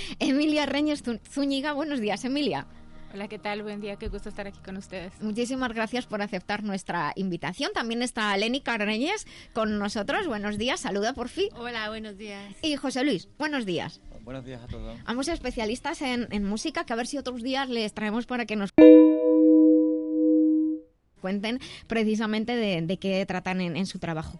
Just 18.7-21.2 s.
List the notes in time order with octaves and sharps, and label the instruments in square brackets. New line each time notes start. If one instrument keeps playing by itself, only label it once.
[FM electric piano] D#4 B4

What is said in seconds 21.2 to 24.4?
cuenten precisamente de, qué tratan en, su trabajo.